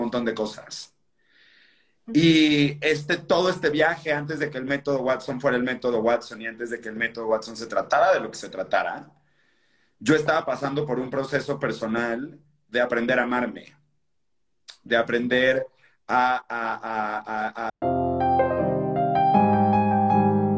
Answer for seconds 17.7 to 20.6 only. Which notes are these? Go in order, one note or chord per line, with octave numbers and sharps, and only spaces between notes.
F2 C3 F3 F5
G5
C5
D#5
C3 D#3 G3 D5
F5
G5
G#2 G3 G#5
G5
G#5
G5
G#2 D#3 G3 G#5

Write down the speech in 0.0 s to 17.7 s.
montón de cosas. Y este, todo este viaje, antes de que el método Watson fuera el método Watson y antes de que el método Watson se tratara de lo que se tratara, yo estaba pasando por un proceso personal de aprender a amarme, de aprender a, a-